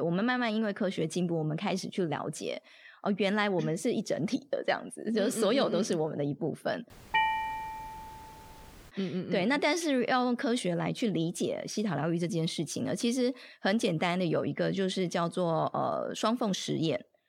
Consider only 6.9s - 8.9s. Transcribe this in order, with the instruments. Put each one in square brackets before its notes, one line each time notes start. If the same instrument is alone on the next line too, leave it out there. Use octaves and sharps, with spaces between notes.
[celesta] A5 A#6 D7 F#7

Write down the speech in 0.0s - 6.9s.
我们慢慢因为科学进步，我们开始去了解。哦，原来我们是一整体的这样子，就是所有都是我们的一部分。